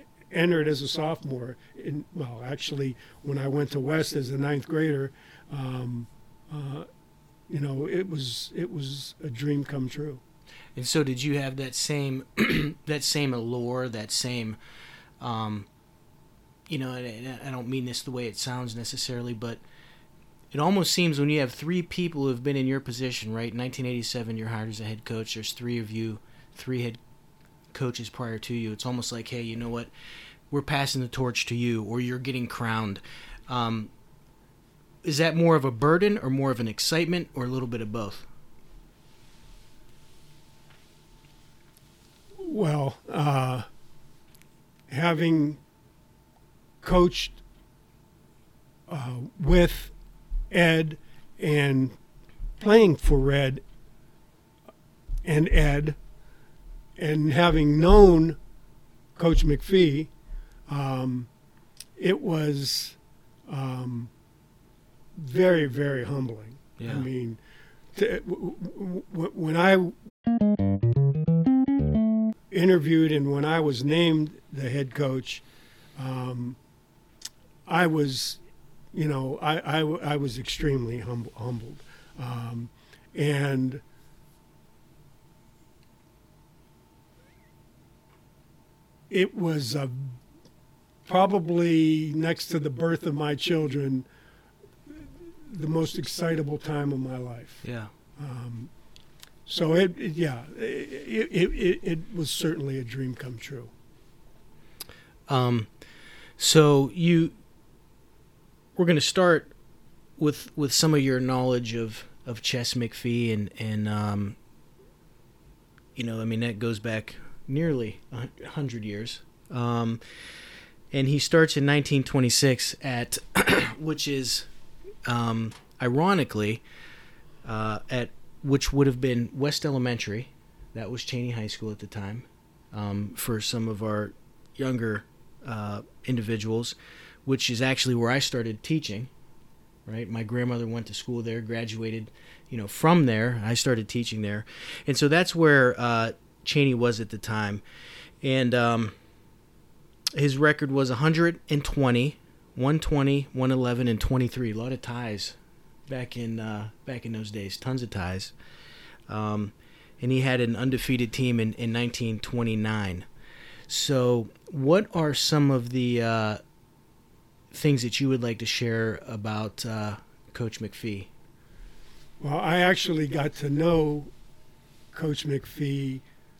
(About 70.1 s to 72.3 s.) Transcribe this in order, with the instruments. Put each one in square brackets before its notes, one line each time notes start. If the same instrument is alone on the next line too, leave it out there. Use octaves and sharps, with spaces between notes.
[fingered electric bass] A#3
G#3
G2
A#2
C#3
D#3
E3
C4
C#4
D2
A3